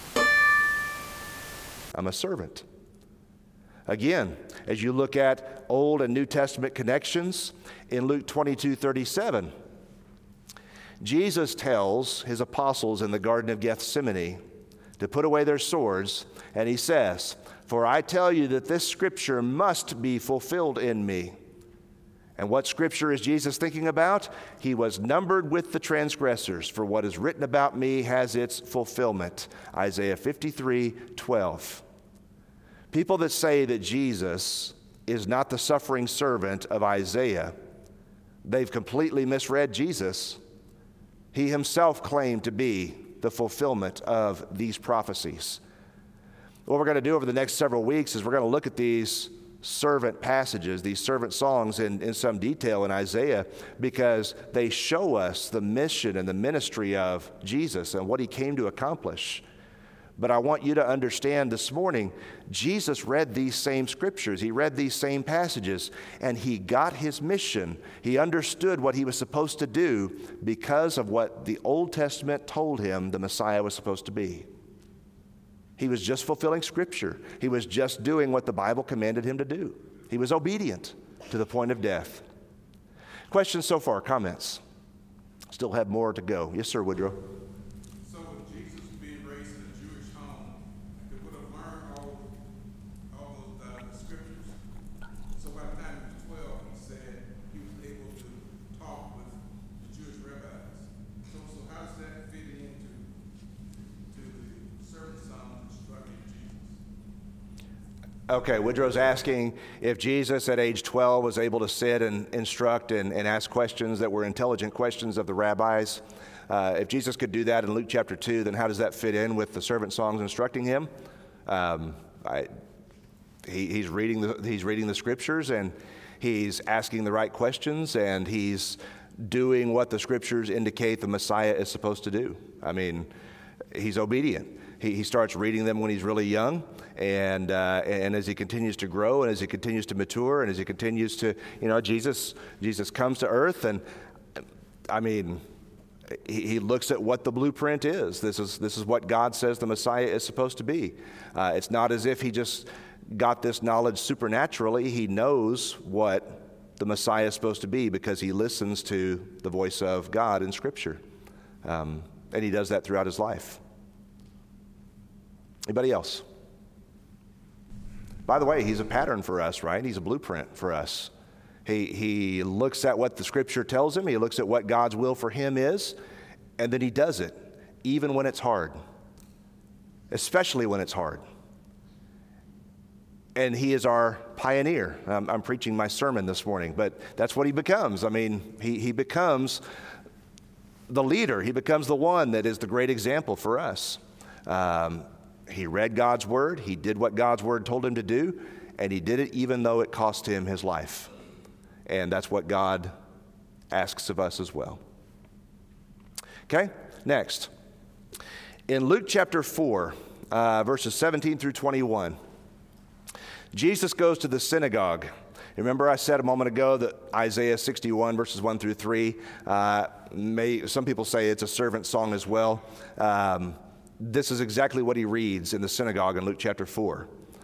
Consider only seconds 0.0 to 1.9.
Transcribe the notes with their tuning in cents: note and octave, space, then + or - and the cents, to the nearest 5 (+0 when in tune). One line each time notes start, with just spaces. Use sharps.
D5 +0